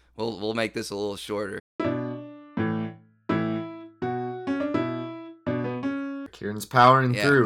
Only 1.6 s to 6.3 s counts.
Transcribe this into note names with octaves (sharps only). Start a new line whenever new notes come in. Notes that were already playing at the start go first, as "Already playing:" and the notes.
E4
B2 D4
A2 E3
A2 E3 E4
B2 F#4
C#4
D4
B2 E4
B2 D4
B3
C#4